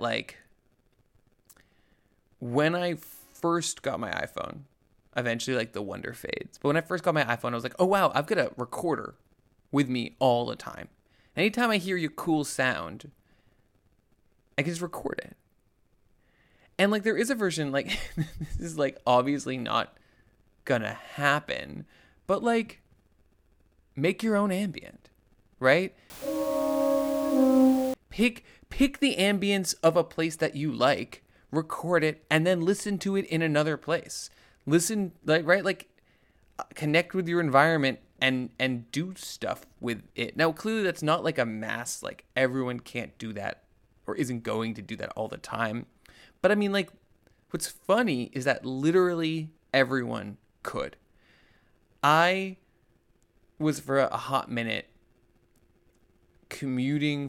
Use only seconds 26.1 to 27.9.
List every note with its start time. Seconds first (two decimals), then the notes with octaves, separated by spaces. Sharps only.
26.24 C#4 D#4 C#5
27.32 C4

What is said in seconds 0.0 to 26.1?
like when I first got my iPhone, eventually like the wonder fades. But when I first got my iPhone, I was like, oh wow, I've got a recorder with me all the time. Anytime I hear your cool sound, I can just record it. And like there is a version like this is like obviously not gonna happen, but like make your own ambient, right?